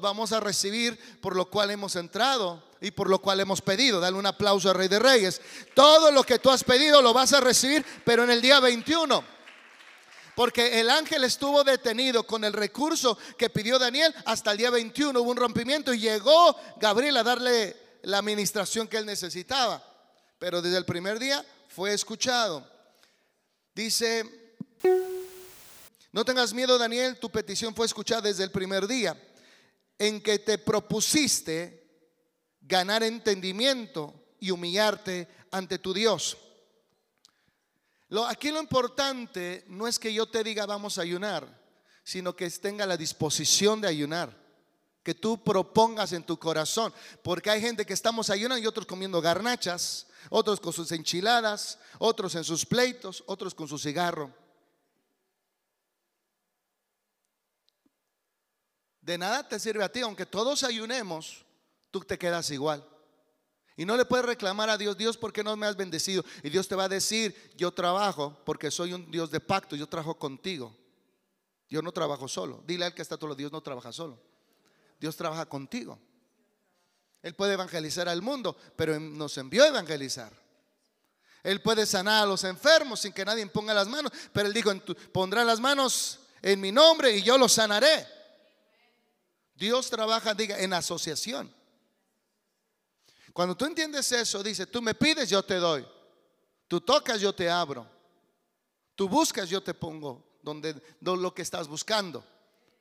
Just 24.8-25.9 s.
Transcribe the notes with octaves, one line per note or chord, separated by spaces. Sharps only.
F#4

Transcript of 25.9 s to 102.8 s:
no tengas miedo Daniel, tu petición fue escuchada desde el primer día en que te propusiste ganar entendimiento y humillarte ante tu Dios. Lo, aquí lo importante no es que yo te diga vamos a ayunar, sino que tenga la disposición de ayunar. que tú propongas en tu corazón. Porque hay gente que estamos ayunando y otros comiendo garnachas, otros con sus enchiladas, otros en sus pleitos, otros con su cigarro. De nada te sirve a ti, aunque todos ayunemos, tú te quedas igual. Y no le puedes reclamar a Dios, Dios, ¿por qué no me has bendecido? Y Dios te va a decir, yo trabajo porque soy un Dios de pacto, yo trabajo contigo. Yo no trabajo solo. Dile al que está todo, Dios no trabaja solo. Dios trabaja contigo. Él puede evangelizar al mundo, pero nos envió a evangelizar. Él puede sanar a los enfermos sin que nadie ponga las manos, pero Él dijo, pondrá las manos en mi nombre y yo los sanaré. Dios trabaja, diga, en asociación. Cuando tú entiendes eso, dice, tú me pides, yo te doy. Tú tocas, yo te abro. Tú buscas, yo te pongo donde, lo que estás buscando.